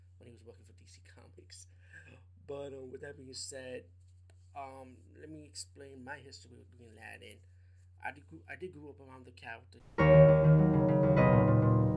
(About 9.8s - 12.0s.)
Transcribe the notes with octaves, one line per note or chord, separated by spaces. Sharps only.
D#2 A#4 C#5
D#3
D#2
D#3
F#3
C#3
C#3
D#2
B1 B4 D#5
A#2
A#2
A#2